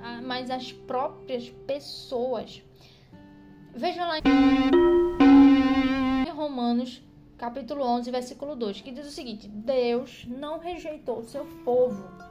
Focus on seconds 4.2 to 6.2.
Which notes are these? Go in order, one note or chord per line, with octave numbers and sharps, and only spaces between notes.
C4 C#4
F4
C4 C#4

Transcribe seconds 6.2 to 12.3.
em Romanos, capítulo 11, versículo 2, que diz o seguinte: Deus não rejeitou o seu povo,